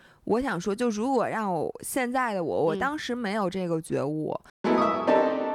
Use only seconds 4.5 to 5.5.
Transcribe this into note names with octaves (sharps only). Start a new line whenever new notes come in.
F#3 G#3 A3 B3 E4
E5 C#6 D#6
C4 D4 D#4 G4 A4 A5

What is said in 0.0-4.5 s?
我想说，就如果让我现在的我，我嗯当时没有这个觉悟，